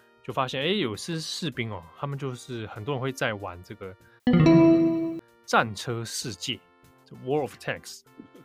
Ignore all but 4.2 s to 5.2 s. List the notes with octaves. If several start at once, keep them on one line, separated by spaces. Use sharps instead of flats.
B3
F3
D#3
E4